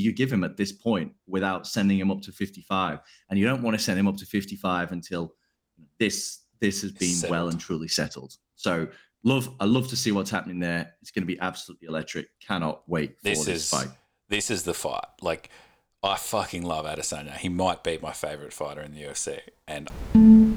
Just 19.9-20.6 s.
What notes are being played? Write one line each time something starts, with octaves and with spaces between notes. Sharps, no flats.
A3